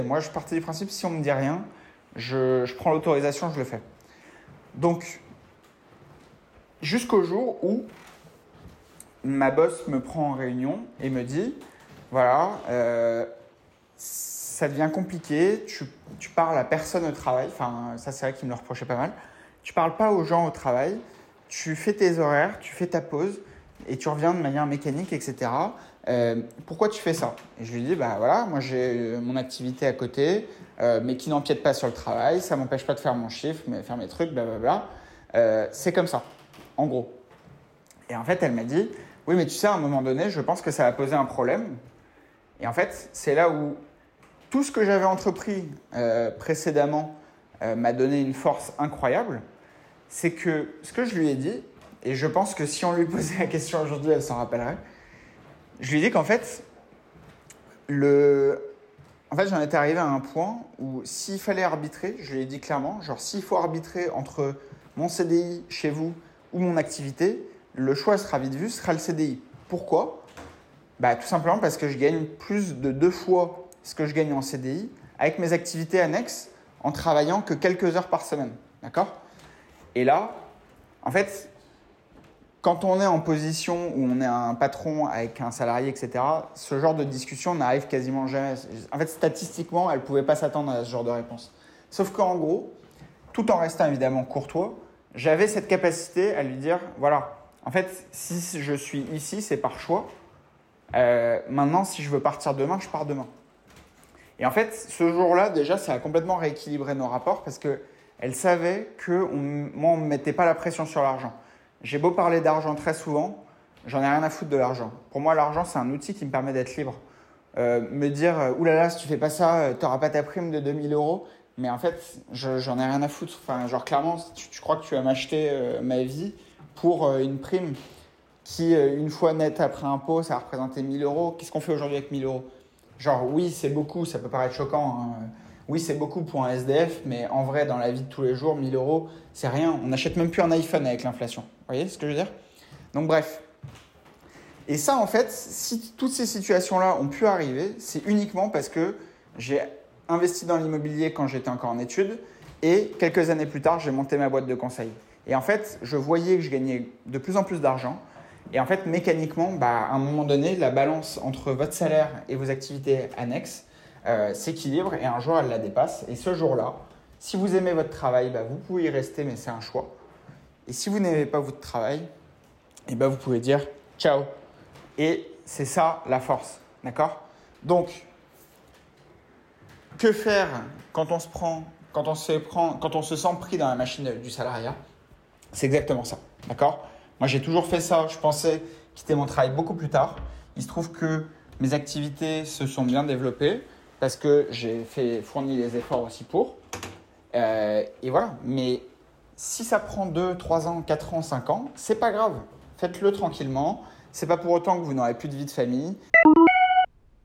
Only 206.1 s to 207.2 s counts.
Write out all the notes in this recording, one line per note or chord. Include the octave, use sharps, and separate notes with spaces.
E5
D#4
E4
F#5